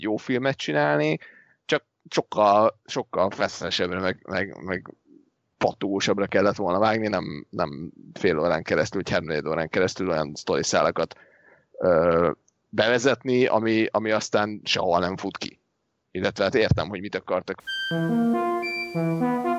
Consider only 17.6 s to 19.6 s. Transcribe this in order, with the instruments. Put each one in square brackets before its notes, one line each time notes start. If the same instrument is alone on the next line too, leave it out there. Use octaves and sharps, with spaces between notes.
[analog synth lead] G6
E3
A#3
F4
D7
E3
B3
F4